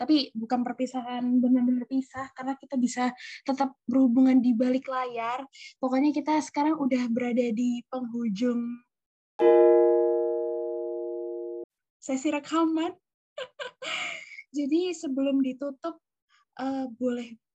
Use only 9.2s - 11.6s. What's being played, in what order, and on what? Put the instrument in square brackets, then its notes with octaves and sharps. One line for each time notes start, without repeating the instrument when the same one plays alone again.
[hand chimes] F4 A#4 D#5 G#5